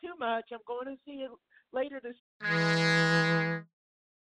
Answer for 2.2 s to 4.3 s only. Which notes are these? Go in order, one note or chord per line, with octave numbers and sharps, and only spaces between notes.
E3 G#3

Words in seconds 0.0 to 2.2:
too much. I'm going to see it later this